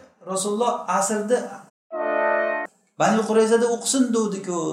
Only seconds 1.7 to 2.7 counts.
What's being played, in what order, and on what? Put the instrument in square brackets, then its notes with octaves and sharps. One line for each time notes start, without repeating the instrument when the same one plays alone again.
[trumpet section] A3 D4 F4 D#5